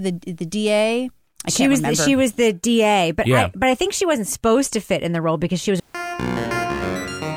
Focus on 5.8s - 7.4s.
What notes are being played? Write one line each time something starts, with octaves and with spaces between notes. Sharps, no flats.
F4
B1
A#2
F4
C#2
F#2
B6
F6
D#3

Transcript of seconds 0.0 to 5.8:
The the DA. I she can't was remember. she was the DA, but Yeah. I, but I think she wasn't supposed to fit in the role because she was